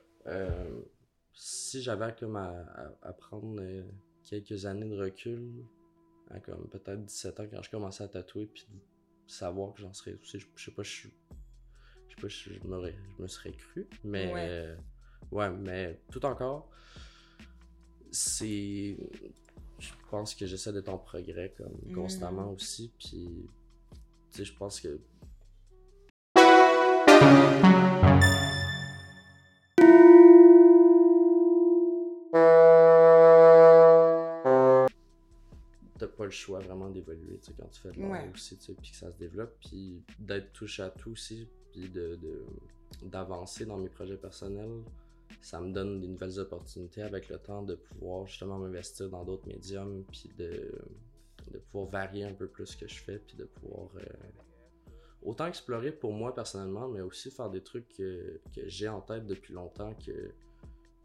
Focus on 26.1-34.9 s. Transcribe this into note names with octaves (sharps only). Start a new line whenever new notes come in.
E4 F#4 B4
D4 F4 G4 D#5
C#3
F#3
F#2 C#3
A6
E4 F4
E3
C3